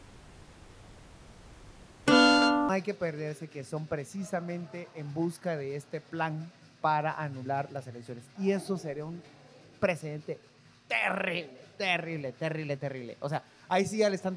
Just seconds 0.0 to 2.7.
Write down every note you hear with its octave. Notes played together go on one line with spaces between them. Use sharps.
B3 D4 F5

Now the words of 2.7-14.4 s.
hay que perderse que son precisamente en busca de este plan para anular las elecciones. Y eso sería un precedente terrible, terrible, terrible, terrible. O sea, ahí sí ya le están